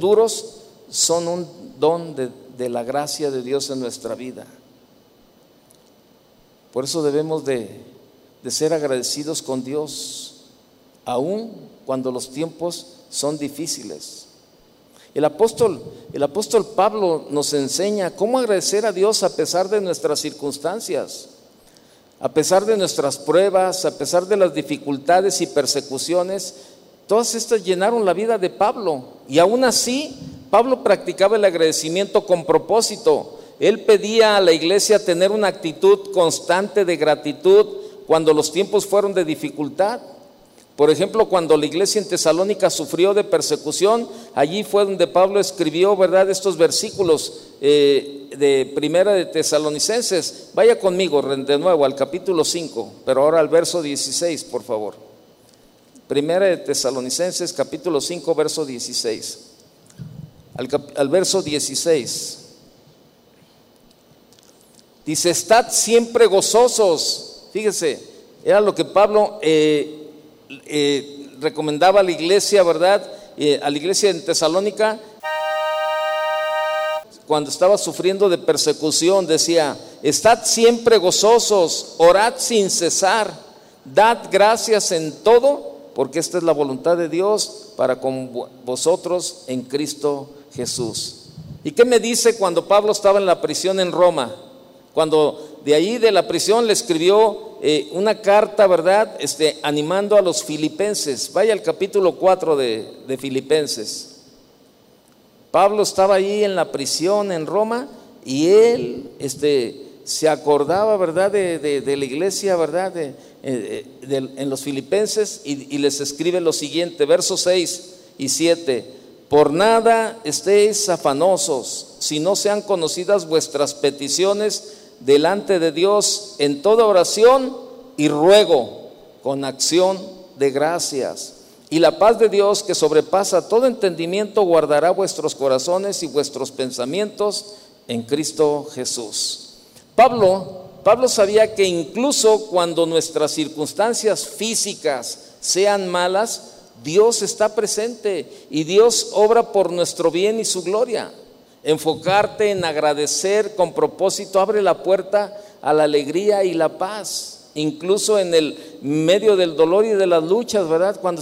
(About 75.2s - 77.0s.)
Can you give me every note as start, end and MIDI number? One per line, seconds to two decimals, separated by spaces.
75.24 76.97 75
75.24 76.97 79
75.24 76.97 82